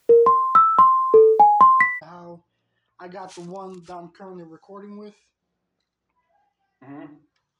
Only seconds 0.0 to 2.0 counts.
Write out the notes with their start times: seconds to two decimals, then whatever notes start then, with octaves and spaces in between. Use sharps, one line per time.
0.09 A#4
0.26 C6
0.55 E6
0.79 C6
1.14 A4
1.40 G#5
1.61 C6
1.80 B6